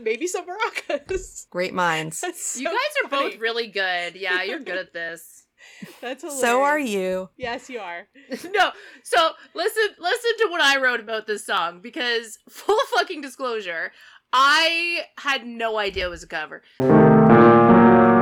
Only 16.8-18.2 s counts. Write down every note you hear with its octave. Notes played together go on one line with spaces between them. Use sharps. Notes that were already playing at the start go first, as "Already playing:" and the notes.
Already playing: C3
D#3 A3
A#2
F#3 A#3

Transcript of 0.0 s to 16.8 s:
maybe some maracas." Great minds. So you guys are funny. both really good. Yeah, you're good at this. That's hilarious. So are you. Yes, you are. no, so listen, listen to what I wrote about this song because full fucking disclosure, I had no idea it was a cover.